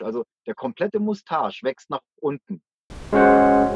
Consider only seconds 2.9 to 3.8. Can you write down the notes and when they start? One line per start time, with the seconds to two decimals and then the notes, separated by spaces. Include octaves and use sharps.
3.13 G#3 C#4 F#4 C5 F#5